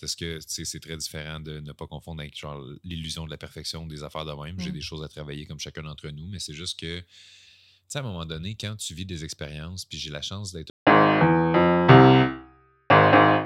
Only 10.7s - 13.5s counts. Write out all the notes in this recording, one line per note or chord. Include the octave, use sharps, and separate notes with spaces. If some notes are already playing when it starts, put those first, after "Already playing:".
G#1 G#2
E2
F2
C2 C3
G#1 G#2
G#1 G#2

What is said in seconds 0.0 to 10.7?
Est-ce que sais, c'est très différent de ne pas confondre avec genre l'illusion de la perfection des affaires de même? J'ai Mm. des choses à travailler comme chacun d'entre nous, mais c'est juste que tu sais, à un moment donné, quand tu vis des expériences, puis j'ai la chance d'être